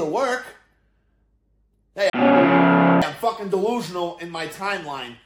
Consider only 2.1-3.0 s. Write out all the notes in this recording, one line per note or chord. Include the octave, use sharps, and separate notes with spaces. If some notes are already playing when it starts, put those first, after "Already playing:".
B2 C#4
C#3 F3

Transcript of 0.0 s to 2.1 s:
work. Hey,